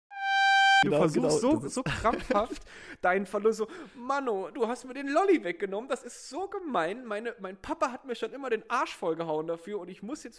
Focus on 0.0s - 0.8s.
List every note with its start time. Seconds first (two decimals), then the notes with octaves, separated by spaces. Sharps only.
0.13 G5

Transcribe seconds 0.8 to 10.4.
Genau, du versuchst genau, so, das so krampfhaft deinen Verlust so, Mano, du hast mir den Lolli weggenommen, das ist so gemein. Meine, mein Papa hat mir schon immer den Arsch vollgehauen dafür und ich muss jetzt